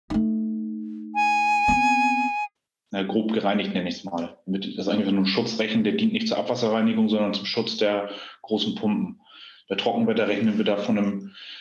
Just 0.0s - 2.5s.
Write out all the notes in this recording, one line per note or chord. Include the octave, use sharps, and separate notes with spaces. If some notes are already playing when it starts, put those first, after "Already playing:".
A3 D#4
G#5
B3 C4